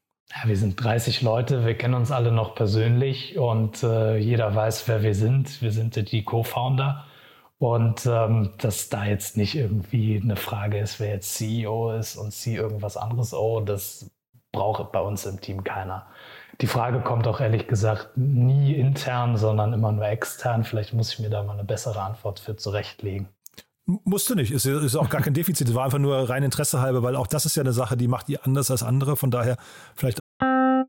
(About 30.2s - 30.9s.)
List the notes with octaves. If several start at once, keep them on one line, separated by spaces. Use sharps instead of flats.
C4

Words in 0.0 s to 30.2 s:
Ja, wir sind 30 Leute, wir kennen uns alle noch persönlich und äh, jeder weiß, wer wir sind. Wir sind die Co-Founder. Und ähm, dass da jetzt nicht irgendwie eine Frage ist, wer jetzt CEO ist und sie irgendwas anderes, oh, das braucht bei uns im Team keiner. Die Frage kommt auch ehrlich gesagt nie intern, sondern immer nur extern. Vielleicht muss ich mir da mal eine bessere Antwort für zurechtlegen. Musste nicht, ist, ist auch gar kein Defizit, es war einfach nur rein Interesse halber, weil auch das ist ja eine Sache, die macht ihr anders als andere, von daher vielleicht